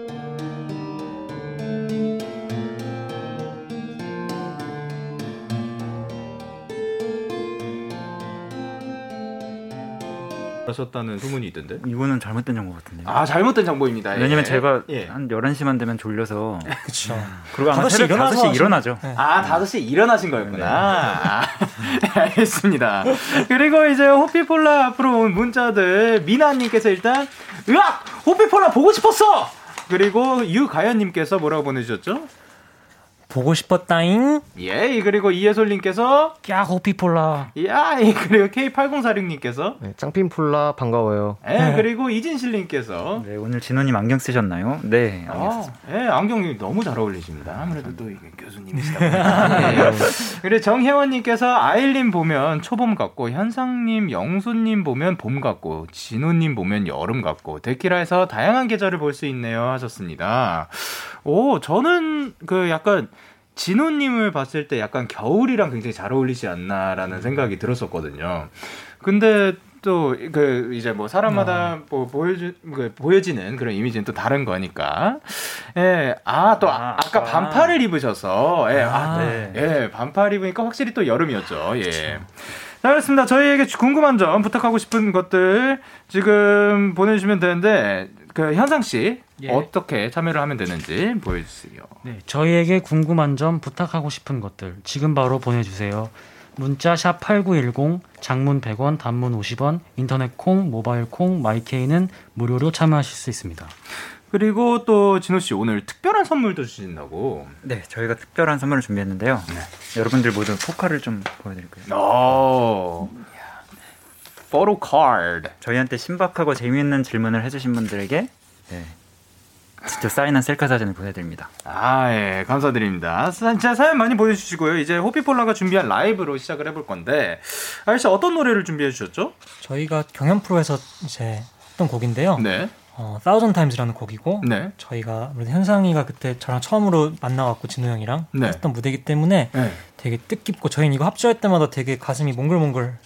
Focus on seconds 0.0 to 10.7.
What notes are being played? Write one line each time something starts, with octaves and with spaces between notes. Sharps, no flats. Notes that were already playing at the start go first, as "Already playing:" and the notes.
Already playing: A#3
D3
D#3
G3
D#2
D3
A3
A3
A#2
A#2
C4
D#3
D#3
A#3
F3
D3
D3
A3
A#2
A#2
D#2
G3
G3
A4
A#3
F4
A#2
F3
A#2
C4
C4
A3
A3
C3
F3
D#4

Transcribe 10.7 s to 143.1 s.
하셨다는 소문이 있던데. 이거는 잘못된 정보 같은데요. 아, 잘못된 정보입니다. 예. 왜냐면 제가 예. 한 11시만 되면 졸려서 그렇죠. 그리고 아마 5시 새벽 일어나서 5시에 하신- 일어나죠. 네. 아, 5시에 일어나신 거였구나. 아, 알겠습니다. 그리고 이제 호피폴라 앞으로 온 문자들, 미나 님께서 일단, 으악! 호피폴라 보고 싶었어! 그리고 유가연 님께서 뭐라고 보내 주셨죠? 보고 싶었다잉. 예, 그리고 이예솔님께서, 야 호피폴라. 야, 그리고 K8046님께서, 네, 짱핀폴라 반가워요. 예, 그리고 이진실님께서, 네, 오늘 진호님 안경 쓰셨나요? 네, 안경 아, 썼습니다. 예, 안경이 너무 잘 어울리십니다. 아무래도 또 이게 교수님이시다 보니까. 예. 그리고 정혜원님께서 아일님 보면 초봄 같고, 현상님, 영수님 보면 봄 같고, 진호님 보면 여름 같고, 데키라에서 다양한 계절을 볼수 있네요 하셨습니다. 오, 저는 그 약간, 진호님을 봤을 때 약간 겨울이랑 굉장히 잘 어울리지 않나라는 생각이 들었었거든요. 근데 또그 이제 뭐 사람마다 뭐 보여주 그 보여지는 그런 이미지는 또 다른 거니까. 예. 아, 또 아, 아, 아까 아. 반팔을 입으셔서 예. 아, 아, 네. 예, 반팔 입으니까 확실히 또 여름이었죠. 예. 자, 그렇습니다. 저희에게 궁금한 점, 부탁하고 싶은 것들 지금 보내주시면 되는데, 그 현상 씨 예. 어떻게 참여를 하면 되는지 보여주세요. 네, 저희에게 궁금한 점 부탁하고 싶은 것들 지금 바로 보내주세요. 문자 샵 #8910 장문 100원, 단문 50원, 인터넷 콩, 모바일 콩, 마이케이는 무료로 참여하실 수 있습니다. 그리고 또 진호 씨 오늘 특별한 선물도 주신다고. 네, 저희가 특별한 선물을 준비했는데요. 여러분들 모두 포카를 좀 보여드릴게요. 오. 포토 카드. 저희한테 신박하고 재미있는 질문을 해주신 분들에게 네, 직접 사인한 셀카 사진을 보내드립니다. 아, 예, 감사드립니다. 사- 자, 사연 많이 보내주시고요. 이제 호피폴라가 준비한 라이브로 시작을 해볼 건데, 아저씨 어떤 노래를 준비해 주셨죠? 저희가 경연 프로에서 이제 했던 곡인데요. 네. 어, Thousand Times라는 곡이고 네. 저희가 현상이가 그때 저랑 처음으로 만나갖고 진우 형이랑 네. 했던 무대이기 때문에 네. 되게 뜻깊고 저희는 이거 합주할 때마다 되게 가슴이 몽글몽글